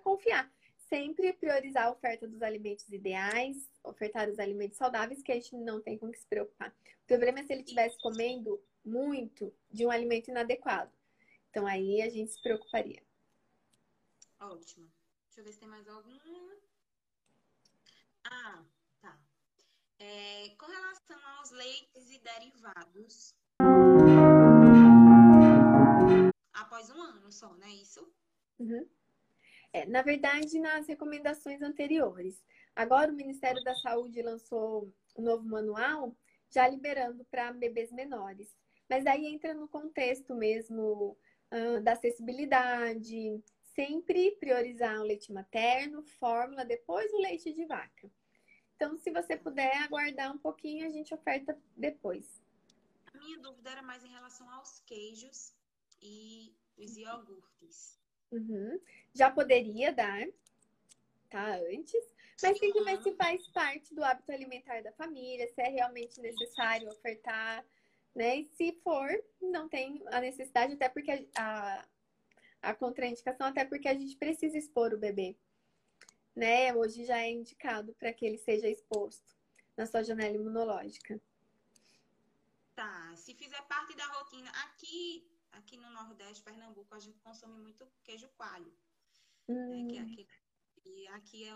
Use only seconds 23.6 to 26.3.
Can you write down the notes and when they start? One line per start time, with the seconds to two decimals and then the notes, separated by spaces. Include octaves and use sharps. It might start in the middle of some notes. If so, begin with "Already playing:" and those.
Already playing: F#3 C4
23.72 F#4
23.95 D#3
24.17 D#4
24.39 A#3
24.62 A#3
24.85 A#2
25.06 A#2
25.29 D#4
25.51 C#3
25.74 C#3
25.96 F#3